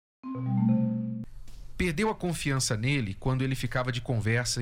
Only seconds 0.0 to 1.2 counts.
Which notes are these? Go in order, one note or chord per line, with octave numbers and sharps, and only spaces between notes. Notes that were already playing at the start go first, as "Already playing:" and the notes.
C4
B2
G3
A3
C3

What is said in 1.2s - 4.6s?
perdeu a confiança nele quando ele ficava de conversa